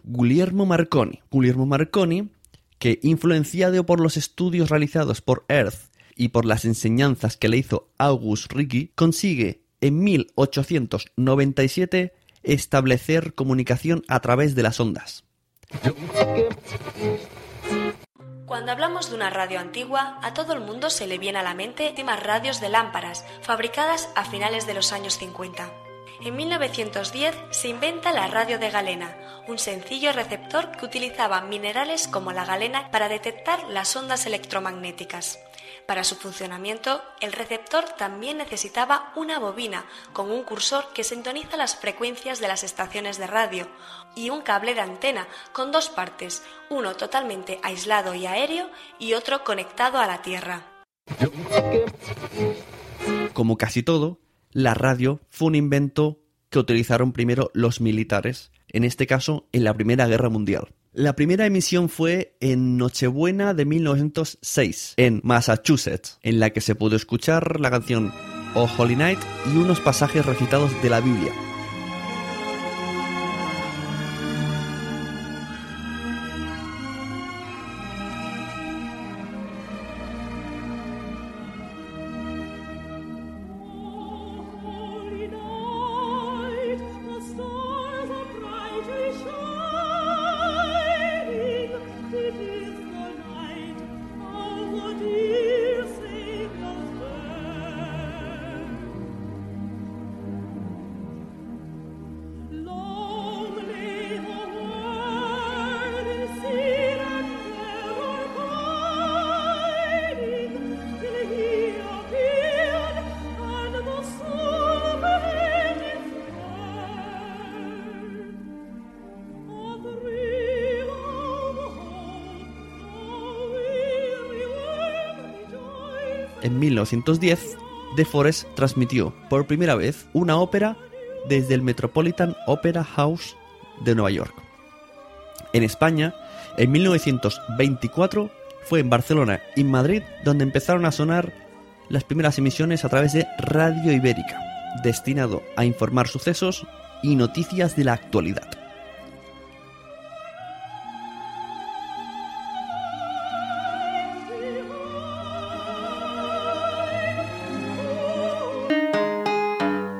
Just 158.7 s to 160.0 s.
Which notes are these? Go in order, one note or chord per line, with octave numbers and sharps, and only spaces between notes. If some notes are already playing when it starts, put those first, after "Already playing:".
Already playing: D#4
G#3
G#4
G2